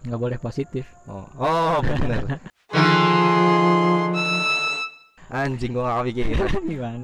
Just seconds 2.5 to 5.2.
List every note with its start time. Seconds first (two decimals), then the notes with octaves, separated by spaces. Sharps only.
2.73 D3 D#3 F3 A#3 G#4 C6
4.14 E6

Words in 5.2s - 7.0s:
anjing gua gak pikir gimana